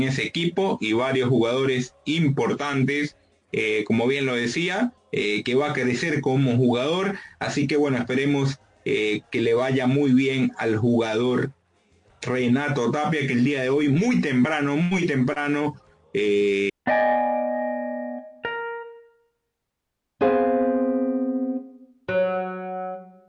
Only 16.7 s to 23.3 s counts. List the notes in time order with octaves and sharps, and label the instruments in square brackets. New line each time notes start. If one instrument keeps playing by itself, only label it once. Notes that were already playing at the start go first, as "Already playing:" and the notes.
[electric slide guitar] B3 D5 D#5 G5 G#5
A#4
[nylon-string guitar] B3 C4 G#4 C5 F5
[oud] F#3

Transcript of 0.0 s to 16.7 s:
ese equipo y varios jugadores importantes, eh, como bien lo decía, eh, que va a crecer como jugador. Así que bueno, esperemos que le vaya muy bien al jugador Renato Tapia, que el día de hoy, muy temprano, muy temprano,